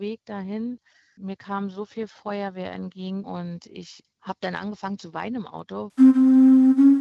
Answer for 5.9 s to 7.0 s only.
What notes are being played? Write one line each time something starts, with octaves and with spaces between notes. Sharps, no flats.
C4
C4
C#4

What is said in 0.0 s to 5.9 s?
Weg dahin, mir kam so viel Feuerwehr entgegen und ich habe dann angefangen zu weinen im Auto,